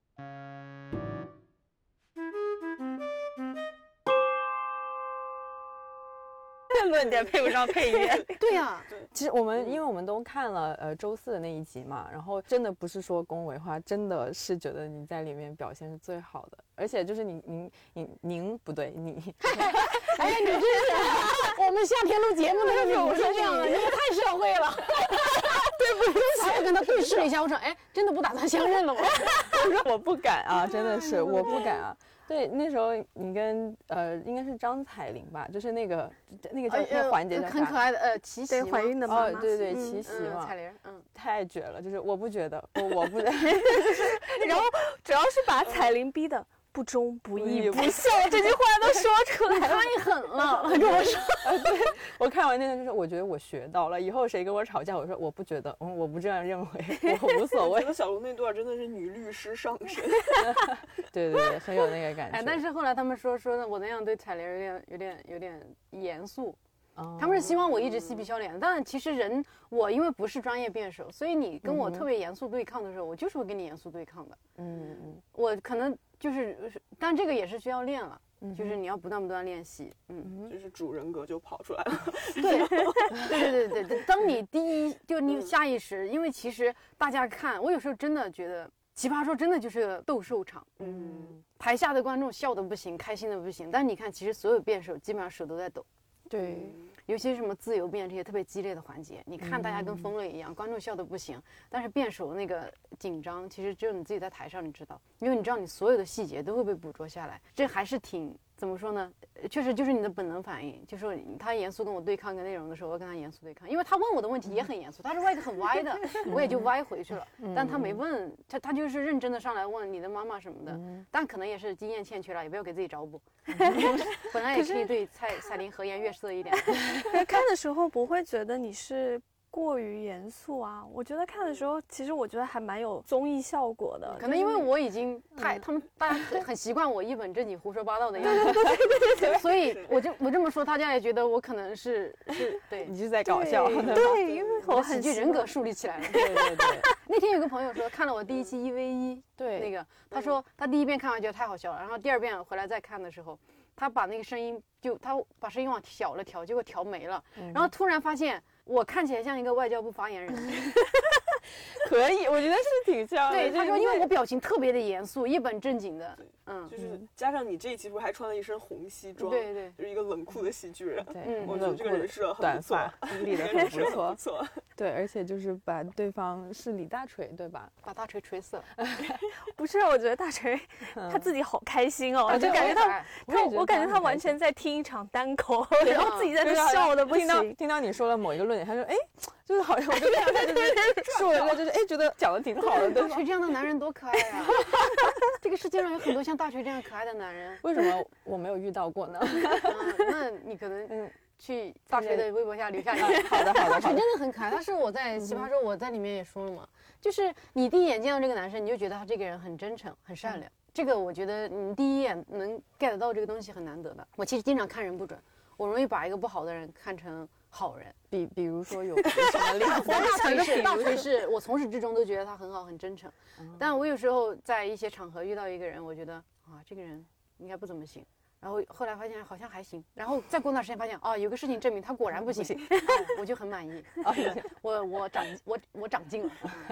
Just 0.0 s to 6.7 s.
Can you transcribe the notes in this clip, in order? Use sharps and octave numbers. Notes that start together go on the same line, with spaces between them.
C#3 F5
A1 G#2 E3 F#3 D5
E4
G#4
E4
C4
D5
C4
D#5
C5 G#5 D6 E7